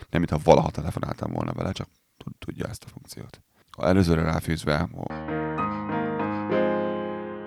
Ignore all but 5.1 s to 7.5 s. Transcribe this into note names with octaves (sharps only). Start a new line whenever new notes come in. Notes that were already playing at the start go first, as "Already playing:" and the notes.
Already playing: D#2
D#3 A#3
G#2 D#6
D#3 A#3
G#2
F3 G#3 C4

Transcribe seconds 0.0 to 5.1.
Nem, mintha valaha telefonáltam volna vele, csak tud- tudja ezt a funkciót. A előzőre ráfűzve,